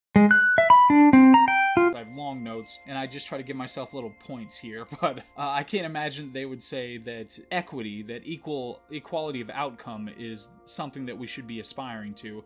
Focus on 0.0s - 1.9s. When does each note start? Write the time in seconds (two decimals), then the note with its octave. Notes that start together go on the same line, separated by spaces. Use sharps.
0.16 G#3
0.31 F#6
0.58 E5
0.70 B5
0.90 D4
1.13 C4
1.34 A#5
1.48 G5
1.77 F4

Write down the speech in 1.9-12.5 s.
I have long notes, and I just try to give myself little points here. But uh, I can't imagine they would say that equity equity, that equal equality of outcome is something that we should be aspiring to.